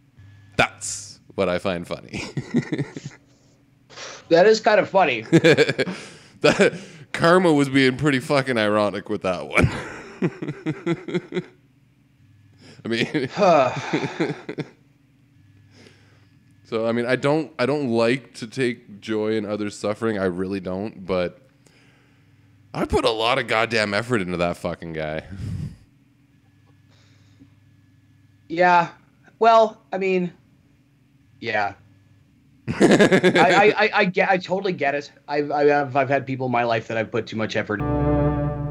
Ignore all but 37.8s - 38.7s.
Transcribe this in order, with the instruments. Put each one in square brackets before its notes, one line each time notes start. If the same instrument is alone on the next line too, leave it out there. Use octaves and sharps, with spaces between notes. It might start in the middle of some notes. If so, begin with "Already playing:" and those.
Already playing: [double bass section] C2 B2 D3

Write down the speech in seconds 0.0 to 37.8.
That's what I find funny. That is kind of funny. that karma was being pretty fucking ironic with that one. I mean, so I mean, I don't, I don't like to take joy in others' suffering. I really don't. But I put a lot of goddamn effort into that fucking guy. yeah. Well, I mean, yeah. I, I, I, I get. I totally get it. I've, I have, I've had people in my life that I've put too much effort